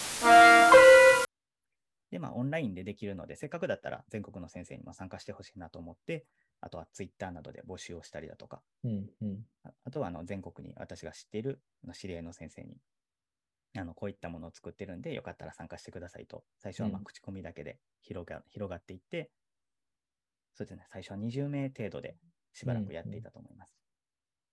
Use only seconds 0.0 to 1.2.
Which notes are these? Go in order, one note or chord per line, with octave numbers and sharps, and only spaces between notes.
A#3 E4 F5
B4 C5 C6 F6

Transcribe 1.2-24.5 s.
で、まあ、オンラインでできるので、せっかくだったら全国の先生にも参加してほしいなと思って、あとは Twitter などで募集をしたりだとか、うんうん。ああとはあの全国に私が知っている知り合いの先生にあのこういったものを作ってるんで、よかったら参加してくださいと、最初はま口コミだけで広が,、広がっていって、そうですね、最初は20名程度で しばらくやっていたと思います。